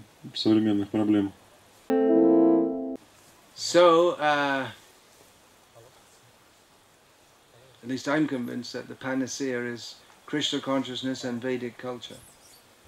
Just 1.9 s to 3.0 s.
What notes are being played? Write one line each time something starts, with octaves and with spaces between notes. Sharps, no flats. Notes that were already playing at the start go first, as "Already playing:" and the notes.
Already playing: A3 C4
F3 A#3 E4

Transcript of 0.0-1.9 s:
современных проблем.